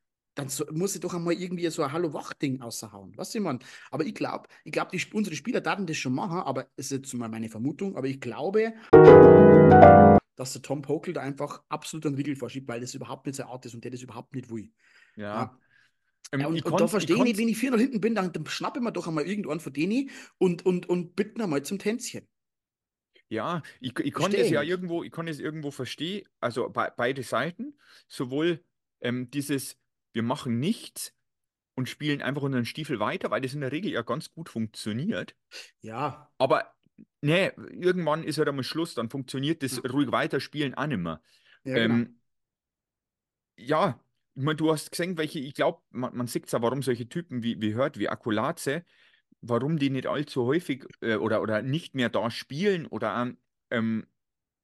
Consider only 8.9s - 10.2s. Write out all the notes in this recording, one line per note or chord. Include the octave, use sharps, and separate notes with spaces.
D#3 F#4 A#4
F#2 G#4 B4
F#2
G#3
D#3
F#2 F#5
F#2 D5 F5
G#3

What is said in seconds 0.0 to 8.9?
dann so, muss ich doch einmal irgendwie so ein Hallo-Wach-Ding raushauen. Was ich meine? Aber ich glaube, ich glaube, die, unsere Spieler daten das schon machen, aber es ist jetzt mal meine Vermutung, aber ich glaube,